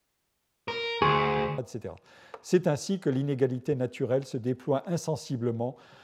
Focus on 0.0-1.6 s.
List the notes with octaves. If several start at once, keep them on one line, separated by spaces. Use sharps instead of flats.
A#4
D2 G#4 C6 C#6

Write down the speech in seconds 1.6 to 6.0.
etc. C'est ainsi que l'inégalité naturelle se déploie insensiblement